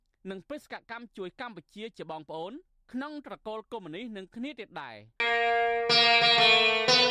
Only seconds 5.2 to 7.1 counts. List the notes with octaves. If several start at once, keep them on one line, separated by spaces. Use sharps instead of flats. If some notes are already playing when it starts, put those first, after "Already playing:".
Already playing: A#3
A#3
A#3
A3
B3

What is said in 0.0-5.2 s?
និងបេសកកម្មជួយកម្ពុជាជាបងប្អូនក្នុងត្រកូលកុម្មុយនីសនឹងគ្នាទៀតដែរ